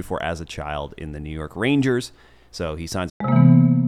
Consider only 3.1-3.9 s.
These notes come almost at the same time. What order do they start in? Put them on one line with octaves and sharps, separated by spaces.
G#3 C3 A#3 E3 B3